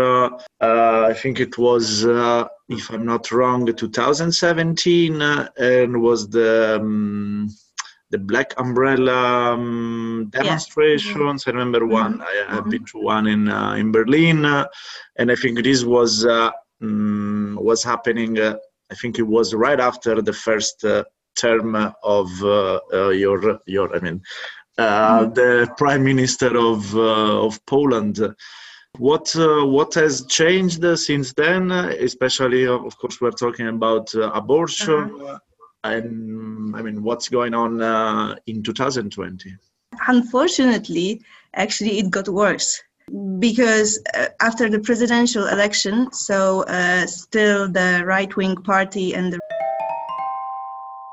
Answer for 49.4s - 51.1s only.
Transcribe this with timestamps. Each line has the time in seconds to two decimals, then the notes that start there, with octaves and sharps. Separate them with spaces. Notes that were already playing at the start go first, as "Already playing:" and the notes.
Already playing: D#5
49.50 E5
49.60 G5
49.80 A5
49.89 A#5
50.09 C6
50.18 G5